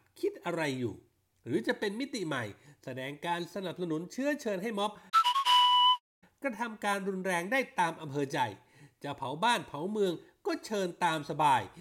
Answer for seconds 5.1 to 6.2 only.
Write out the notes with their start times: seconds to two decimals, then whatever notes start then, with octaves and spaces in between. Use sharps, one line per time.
5.14 E6
5.24 B5
5.35 C#6
5.45 B5